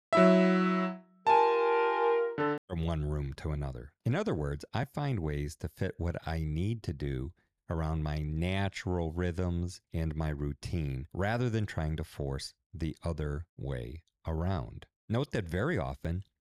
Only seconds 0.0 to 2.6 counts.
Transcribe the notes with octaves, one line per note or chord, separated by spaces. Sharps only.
F#3 E4 E5
F4 G4 A#4 G#5 A5
D3 A4